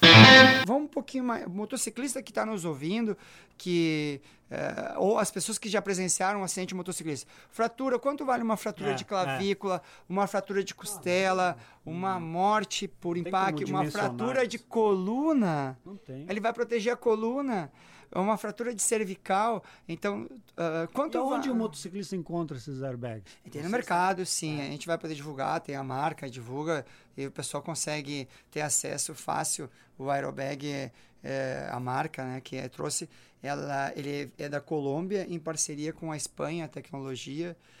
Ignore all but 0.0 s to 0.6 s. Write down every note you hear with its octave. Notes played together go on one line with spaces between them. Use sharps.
E3
A2
C4